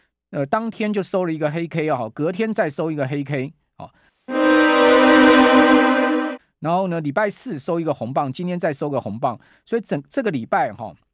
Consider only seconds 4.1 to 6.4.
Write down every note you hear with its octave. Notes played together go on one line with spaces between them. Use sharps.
C4 D#4 B4 D5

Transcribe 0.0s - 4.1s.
呃，当天就收了一个黑 K 啊，隔天再收一个黑 K 啊，